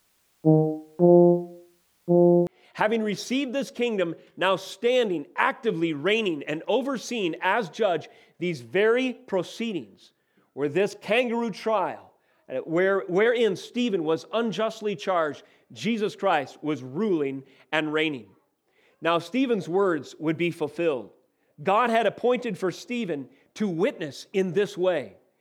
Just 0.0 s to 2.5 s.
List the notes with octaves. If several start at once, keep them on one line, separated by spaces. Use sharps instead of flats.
D#3
F3
F3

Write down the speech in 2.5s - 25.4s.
having received this kingdom, now standing, actively reigning, and overseeing as judge these very proceedings, where this kangaroo trial, uh, where, wherein Stephen was unjustly charged, Jesus Christ was ruling and reigning. Now, Stephen's words would be fulfilled. God had appointed for Stephen to witness in this way.